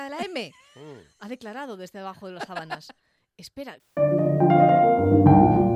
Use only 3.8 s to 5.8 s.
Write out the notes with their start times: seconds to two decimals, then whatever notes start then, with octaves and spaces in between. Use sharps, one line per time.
3.97 D3 D5
4.11 F3
4.18 D#5
4.26 D3
4.40 F3 G5
4.50 C4 F5
4.60 D#5
4.68 C4 F5
4.83 A#3
4.97 G2
5.11 D#3
5.26 C2 G5
5.40 A#2
5.55 A#2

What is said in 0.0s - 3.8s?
de la M. Ha declarado desde abajo de las sábanas. Espera,